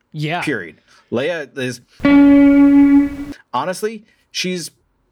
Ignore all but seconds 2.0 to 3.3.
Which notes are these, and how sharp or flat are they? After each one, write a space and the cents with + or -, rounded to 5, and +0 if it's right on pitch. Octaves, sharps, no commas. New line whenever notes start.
C#4 +30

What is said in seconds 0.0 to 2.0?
Yeah. Period. Leia is